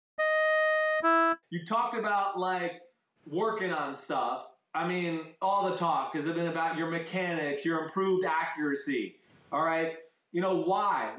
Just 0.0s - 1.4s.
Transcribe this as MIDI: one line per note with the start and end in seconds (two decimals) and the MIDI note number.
0.19 1.00 75
1.03 1.32 64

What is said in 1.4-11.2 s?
You talked about like working on stuff. I mean, all the talk has been about your mechanics, your improved accuracy. All right. You know why?